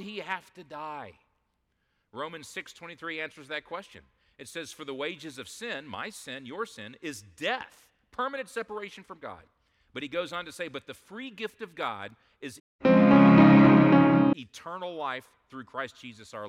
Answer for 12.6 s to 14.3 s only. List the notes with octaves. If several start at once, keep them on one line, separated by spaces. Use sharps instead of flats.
C#3 F3 G#3 C4
C#4
D#4
D#4
C#4